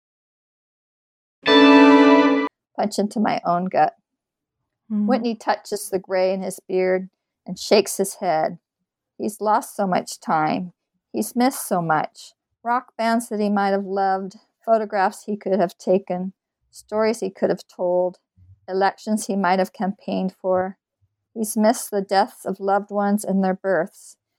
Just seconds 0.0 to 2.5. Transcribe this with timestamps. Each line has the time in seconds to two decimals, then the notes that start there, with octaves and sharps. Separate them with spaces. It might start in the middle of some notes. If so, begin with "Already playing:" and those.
1.48 A3 C#4 D4 B4 A5